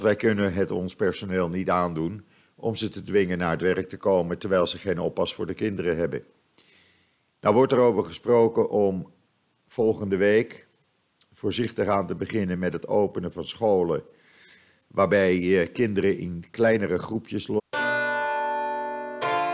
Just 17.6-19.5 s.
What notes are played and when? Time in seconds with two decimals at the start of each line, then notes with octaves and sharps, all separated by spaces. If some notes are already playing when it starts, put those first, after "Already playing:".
17.73 B2 A3 D4
19.21 D3 F3 A3 F4